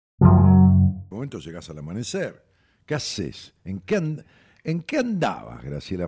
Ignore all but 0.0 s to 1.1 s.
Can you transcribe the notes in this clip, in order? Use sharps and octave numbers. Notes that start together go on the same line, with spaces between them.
F#2 C#3 F3
G#3
F#3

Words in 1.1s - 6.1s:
momento llegás al amanecer. ¿Qué haces? ¿En qué, ¿En qué andabas, Graciela